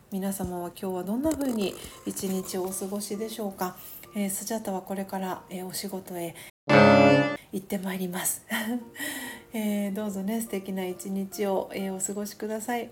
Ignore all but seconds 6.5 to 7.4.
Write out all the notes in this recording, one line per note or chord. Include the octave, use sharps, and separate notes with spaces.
C#2 G#2 C#3 D4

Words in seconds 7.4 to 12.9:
行ってまいります、えー、どうぞね素敵な一日を、えお過ごしください。